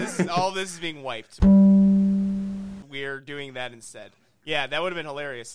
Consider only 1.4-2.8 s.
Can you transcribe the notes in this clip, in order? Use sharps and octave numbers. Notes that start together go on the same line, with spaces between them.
G3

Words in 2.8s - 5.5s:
We're doing that instead. Yeah, that would have been hilarious.